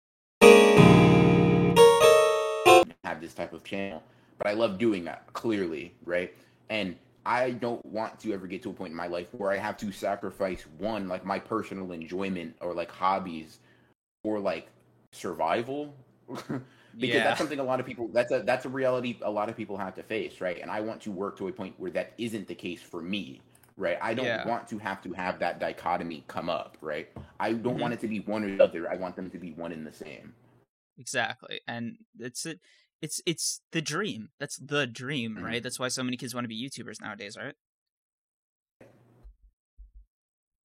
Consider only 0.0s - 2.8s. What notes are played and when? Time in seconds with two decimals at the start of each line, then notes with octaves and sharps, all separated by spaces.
0.42 G#3 A#3 C#4 D4 G#4 C#5
0.77 A#1 D#2 C#3 G#3
1.77 A#4 C#5
2.01 A4 C#5 D#5
2.66 F4 F#4 A4 C5